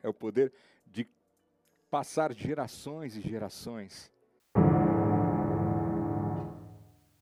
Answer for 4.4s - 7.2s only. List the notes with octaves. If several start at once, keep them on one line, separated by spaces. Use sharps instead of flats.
A#1 E2 G#2 D3 E3 F3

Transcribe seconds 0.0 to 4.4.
é o poder de passar gerações e gerações